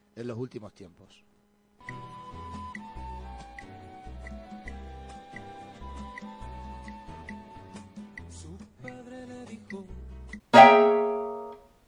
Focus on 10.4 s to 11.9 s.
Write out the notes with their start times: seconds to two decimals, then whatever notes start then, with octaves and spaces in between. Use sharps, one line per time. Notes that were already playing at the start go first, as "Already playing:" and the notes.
10.53 A#3 G#4 C#5 D#5 E5 G5